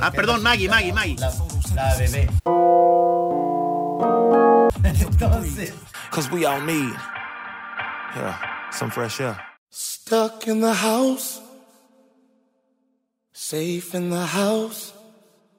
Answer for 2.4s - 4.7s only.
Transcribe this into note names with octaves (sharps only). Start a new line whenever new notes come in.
F3 B4
D3
F#3 A#3 D#4
C#4 G#5